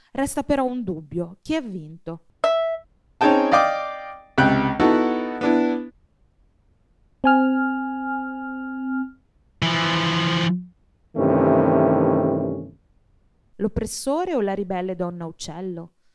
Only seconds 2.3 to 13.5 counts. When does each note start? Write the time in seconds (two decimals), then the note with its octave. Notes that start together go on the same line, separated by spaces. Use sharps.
2.44 E5
3.21 C4 C#4 D#4 G#4 G5 A5
3.51 D5 D#5 F5 G5 D6 D#6
4.38 C#2 C3 G5 F#6
4.80 B3 D#4 E4 F#4 A4 F#5
5.41 B3 D4 E4
7.24 C4 G#5 F6
9.62 E3 F3
11.17 G2 C3 D#3 E3 A3 C#4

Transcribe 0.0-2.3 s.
Resta però un dubbio. Chi ha vinto?